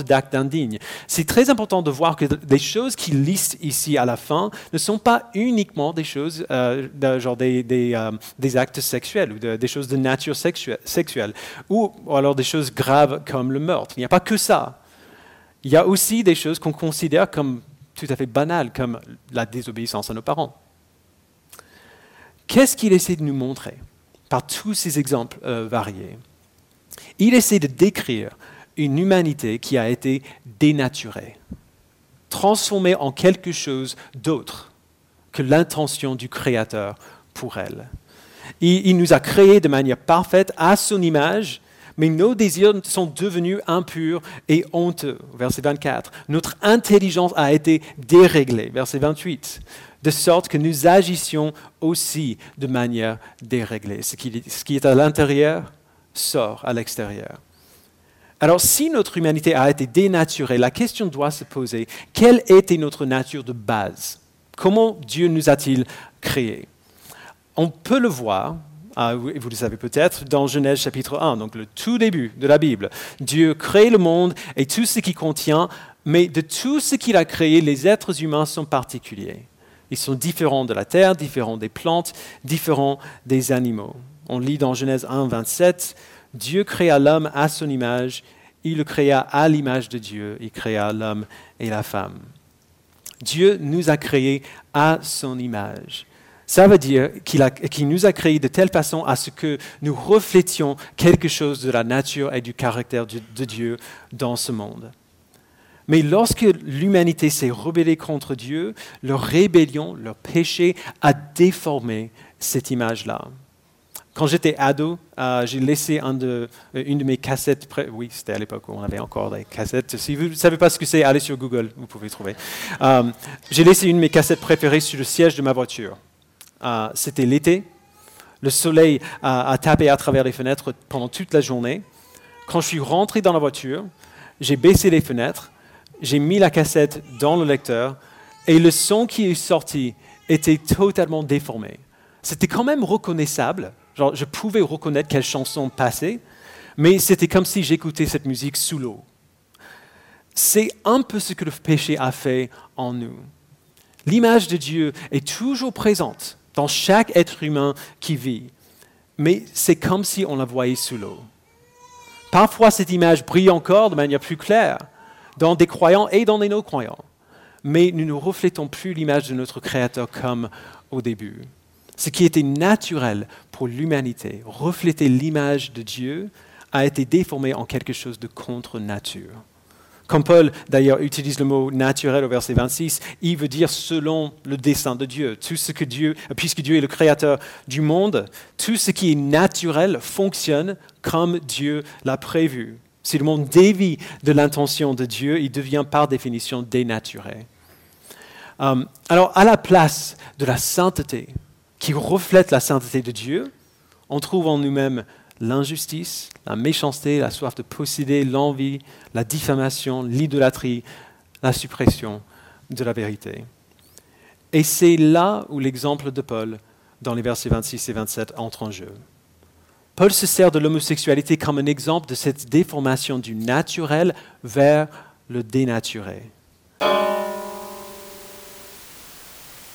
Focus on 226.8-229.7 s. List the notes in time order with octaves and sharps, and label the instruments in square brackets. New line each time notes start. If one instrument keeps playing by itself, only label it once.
[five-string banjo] G3 G#3 F#4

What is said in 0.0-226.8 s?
d'actes indignes. C'est très important de voir que les choses qu'il liste ici à la fin ne sont pas uniquement des choses, euh, genre des, euh, des, actes sexuels ou des choses de nature sexuelle, ou, alors des choses graves comme le meurtre. Il n'y a pas que ça. Il y a aussi des choses qu'on considère comme tout à fait banales, comme la désobéissance à nos parents. Qu'est-ce qu'il essaie de nous montrer par tous ces exemples euh, variés? Il essaie de décrire une humanité qui a été dénaturée, transformée en quelque chose d'autre que l'intention du Créateur pour elle. Il, nous a créés de manière parfaite à son image, mais nos désirs sont devenus impurs et honteux. Verset 24. Notre intelligence a été déréglée. Verset 28. De sorte que nous agissions aussi de manière déréglée. ce qui est à l'intérieur sort à l'extérieur. Alors si notre humanité a été dénaturée, la question doit se poser, quelle était notre nature de base? Comment Dieu nous a-t-il créés? On peut le voir, ah, vous le savez peut-être, dans Genèse chapitre 1, donc le tout début de la Bible. Dieu crée le monde et tout ce qui contient, mais de tout ce qu'il a créé, les êtres humains sont particuliers. Ils sont différents de la terre, différents des plantes, différents des animaux. On lit dans Genèse 1, 27, Dieu créa l'homme à son image, il le créa à l'image de Dieu, il créa l'homme et la femme. Dieu nous a créés à son image. Ça veut dire qu'il nous a créés de telle façon à ce que nous reflétions quelque chose de la nature et du caractère de Dieu dans ce monde. Mais lorsque l'humanité s'est rebellée contre Dieu, leur rébellion, leur péché a déformé cette image-là. Quand j'étais ado, euh, j'ai laissé euh, une de mes cassettes. Oui, c'était à l'époque où on avait encore des cassettes. Si vous ne savez pas ce que c'est, allez sur Google, vous pouvez trouver. Euh, j'ai laissé une de mes cassettes préférées sur le siège de ma voiture. c'était l'été. Le soleil a tapé à travers les fenêtres pendant toute la journée. Quand je suis rentré dans la voiture, j'ai baissé les fenêtres j'ai mis la cassette dans le lecteur et le son qui est sorti était totalement déformé. C'était quand même reconnaissable, je pouvais reconnaître quelle chanson passait, mais c'était comme si j'écoutais cette musique sous l'eau. C'est un peu ce que le péché a fait en nous. L'image de Dieu est toujours présente dans chaque être humain qui vit, mais c'est comme si on la voyait sous l'eau. Parfois, cette image brille encore de manière plus claire, dans des croyants et dans des non-croyants. Mais nous ne reflétons plus l'image de notre Créateur comme au début. Ce qui était naturel pour l'humanité, refléter l'image de Dieu, a été déformé en quelque chose de contre-nature. Comme Paul d'ailleurs utilise le mot naturel au verset 26, il veut dire selon le dessein de Dieu. Tout ce que Dieu, puisque Dieu est le créateur du monde, tout ce qui est naturel fonctionne comme Dieu l'a prévu. Si le monde dévie de l'intention de Dieu, il devient par définition dénaturé. Euh, alors, à la place de la sainteté, qui reflète la sainteté de Dieu, on trouve en nous-mêmes l'injustice, la méchanceté, la soif de posséder, l'envie, la diffamation, l'idolâtrie, la suppression de la vérité. Et c'est là où l'exemple de Paul, dans les versets 26 et 27, entre en jeu. Paul se sert de l'homosexualité comme un exemple de cette déformation du naturel vers le dénaturé.